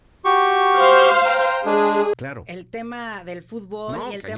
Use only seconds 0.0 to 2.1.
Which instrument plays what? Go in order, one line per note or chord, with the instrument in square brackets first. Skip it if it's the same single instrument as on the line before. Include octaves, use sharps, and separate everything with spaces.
[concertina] F#4 G4 C#6
[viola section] C5 F5
[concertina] G5 A#5
[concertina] G#3 D4 [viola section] G#4